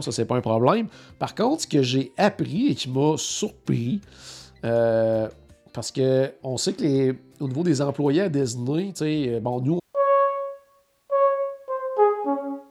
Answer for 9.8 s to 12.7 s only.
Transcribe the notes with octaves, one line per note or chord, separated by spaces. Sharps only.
C#5
C#5
C5
G#4
C#4